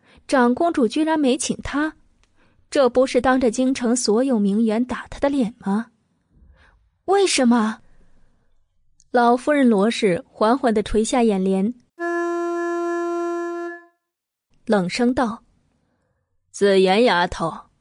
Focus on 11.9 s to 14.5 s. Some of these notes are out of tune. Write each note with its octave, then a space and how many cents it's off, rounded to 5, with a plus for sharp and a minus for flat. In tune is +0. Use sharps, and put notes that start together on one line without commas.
F4 -30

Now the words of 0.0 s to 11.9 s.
长公主居然没请他，这不是当着京城所有名媛打他的脸吗？为什么？老夫人罗氏缓缓的垂下眼帘，